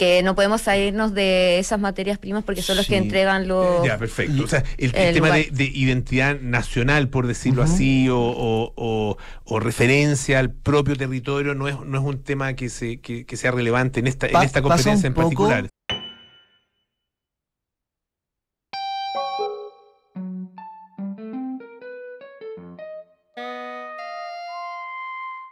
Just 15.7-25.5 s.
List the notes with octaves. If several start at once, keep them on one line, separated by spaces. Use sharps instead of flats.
F#7
G5
C#5 F#5 C#6
G#4 A#4 B4
F#3
A5
G3
A3
C4
A#4
B4
C#5
A4
F2
D#5
B3 D#5
F5
C6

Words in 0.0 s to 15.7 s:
que no podemos salirnos de esas materias primas porque son los que entregan los... Ya, perfecto. O sea, el, el el tema de, de identidad nacional, por decirlo así, o, o- o- o referencia al propio territorio, no es, no es un tema que, se, que, que sea relevante en esta, en Pa- esta pasa competencia en particular.